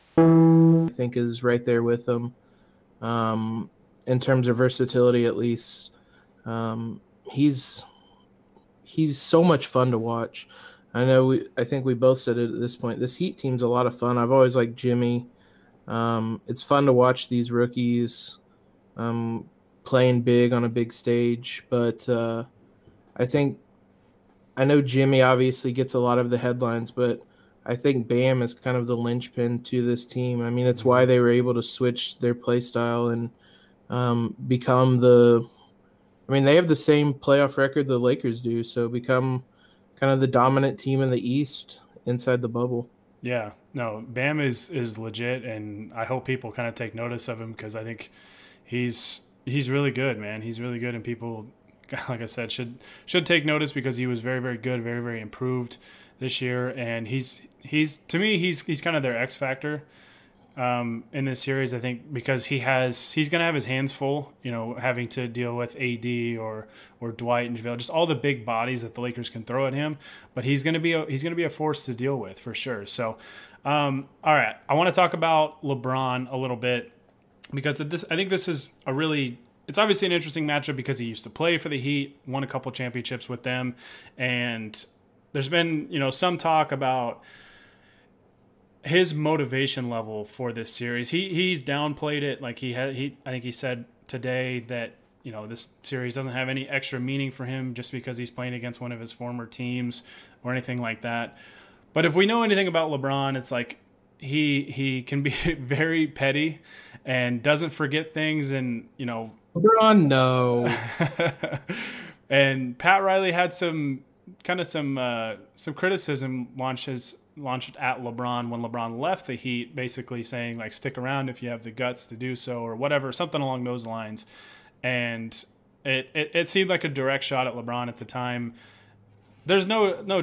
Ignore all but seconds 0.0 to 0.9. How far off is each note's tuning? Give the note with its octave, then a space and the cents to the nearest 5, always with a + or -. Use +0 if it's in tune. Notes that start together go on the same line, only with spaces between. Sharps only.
E3 -10